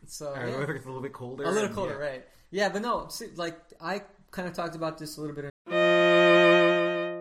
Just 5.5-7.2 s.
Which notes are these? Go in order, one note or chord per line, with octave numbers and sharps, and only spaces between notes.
F3 D#5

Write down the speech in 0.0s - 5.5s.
So, yeah. the weather gets a little bit colder. A little and, colder, yeah. right? Yeah, but no, see, like I kind of talked about this a little bit in